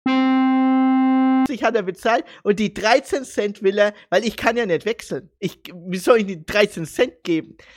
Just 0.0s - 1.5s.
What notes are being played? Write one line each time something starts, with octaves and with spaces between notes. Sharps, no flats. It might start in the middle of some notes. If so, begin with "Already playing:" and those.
C4